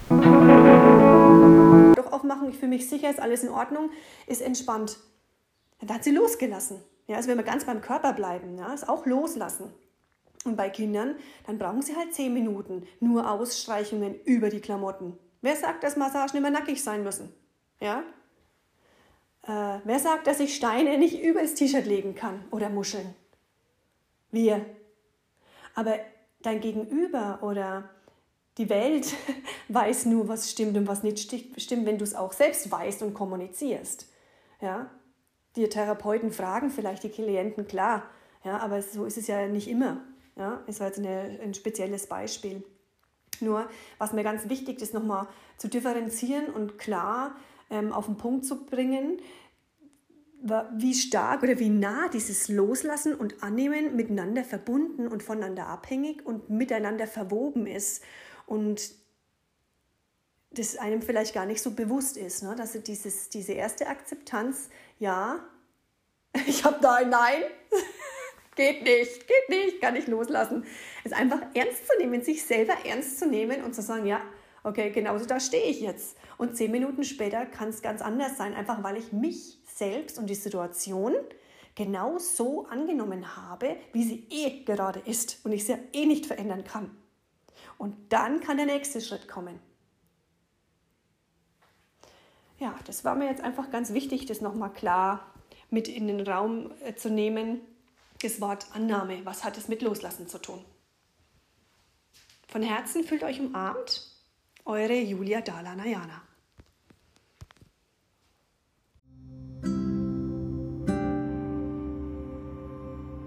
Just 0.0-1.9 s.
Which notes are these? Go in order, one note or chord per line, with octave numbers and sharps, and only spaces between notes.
E3 B3
C#4
E3 B3
C#4
E3 B3
C#4
A3 B3
C#4
E3 B3
A3
A3 C#4
E4
E3
E3
E4
E3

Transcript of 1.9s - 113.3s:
doch aufmachen, ich fühle mich sicher, ist alles in Ordnung, ist entspannt. Dann hat sie losgelassen. Ja, also wenn wir ganz beim Körper bleiben, ja, ist auch loslassen. Und bei Kindern, dann brauchen sie halt zehn Minuten, nur Ausstreichungen über die Klamotten. Wer sagt, dass Massagen immer nackig sein müssen? Ja? Äh, wer sagt, dass ich Steine nicht über das T-Shirt legen kann oder Muscheln? Wir. Aber dein Gegenüber oder die Welt weiß nur, was stimmt und was nicht stimmt, wenn du es auch selbst weißt und kommunizierst. Ja? Die Therapeuten fragen vielleicht die Klienten, klar, ja, aber so ist es ja nicht immer. Ja, ist halt eine, ein spezielles Beispiel. Nur, was mir ganz wichtig ist, nochmal zu differenzieren und klar ähm, auf den Punkt zu bringen, wie stark oder wie nah dieses Loslassen und Annehmen miteinander verbunden und voneinander abhängig und miteinander verwoben ist. Und das einem vielleicht gar nicht so bewusst ist, ne? dass dieses, diese erste Akzeptanz, ja, ich habe da ein Nein, geht nicht, geht nicht, kann ich loslassen. Es einfach ernst zu nehmen, sich selber ernst zu nehmen und zu sagen, ja, okay, genauso da stehe ich jetzt. Und zehn Minuten später kann es ganz anders sein, einfach weil ich mich selbst und die Situation genau so angenommen habe, wie sie eh gerade ist und ich sie eh nicht verändern kann. Und dann kann der nächste Schritt kommen. Ja, das war mir jetzt einfach ganz wichtig, das nochmal klar mit in den Raum äh, zu nehmen das Wort Annahme. Was hat es mit Loslassen zu tun? Von Herzen fühlt euch umarmt, eure Julia Dala-Nayana.